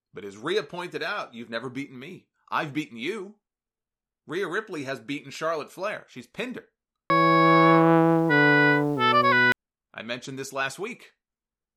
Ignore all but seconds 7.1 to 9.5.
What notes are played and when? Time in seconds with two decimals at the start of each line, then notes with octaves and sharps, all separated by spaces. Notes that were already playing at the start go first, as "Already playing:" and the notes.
Already playing: E3 C#5
8.30 D3 B4
8.99 B2 A4
9.13 D5
9.23 C#5
9.32 B4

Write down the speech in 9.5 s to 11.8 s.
I mentioned this last week,